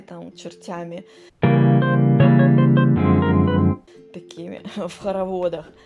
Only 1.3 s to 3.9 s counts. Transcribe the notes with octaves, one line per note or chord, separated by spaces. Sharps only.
C#3 E3 G3 A#3 A#4
C5
C#3 E3 G3 A#3 C#5
C#5
C5
C5
F#2 D3 F3 G#3 C4
A#4
B4